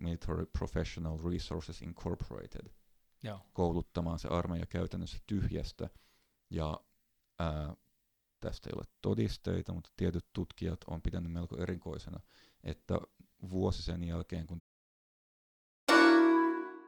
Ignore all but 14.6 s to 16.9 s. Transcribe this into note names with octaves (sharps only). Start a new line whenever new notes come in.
A#3 D4 E4 F#4